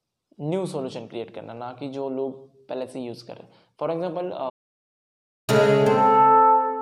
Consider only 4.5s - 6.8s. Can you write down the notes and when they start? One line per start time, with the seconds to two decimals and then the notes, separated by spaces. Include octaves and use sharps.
5.49 C#3 G#3 A3
5.86 C4 A4